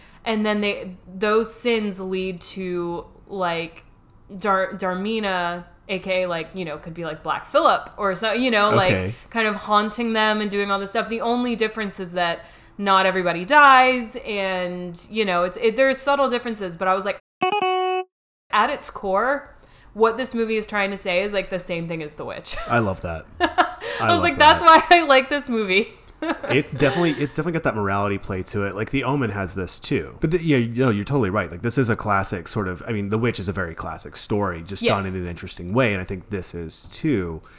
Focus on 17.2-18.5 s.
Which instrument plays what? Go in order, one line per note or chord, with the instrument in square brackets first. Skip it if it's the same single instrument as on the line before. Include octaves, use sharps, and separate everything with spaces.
[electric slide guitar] F#4
G#4
F#4